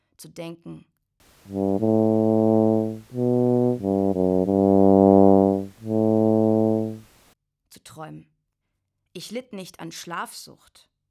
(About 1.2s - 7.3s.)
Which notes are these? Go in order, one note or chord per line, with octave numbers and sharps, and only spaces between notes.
G2
A2
B2
G2
F#2
G2
A2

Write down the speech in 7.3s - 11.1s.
zu träumen. Ich litt nicht an Schlafsucht.